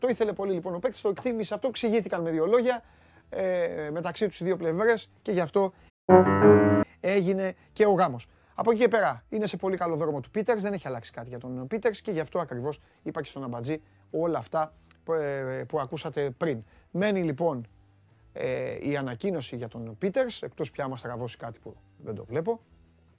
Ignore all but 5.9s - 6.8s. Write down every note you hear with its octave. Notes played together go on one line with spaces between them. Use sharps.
G2 F#3
G2
G#2 G#3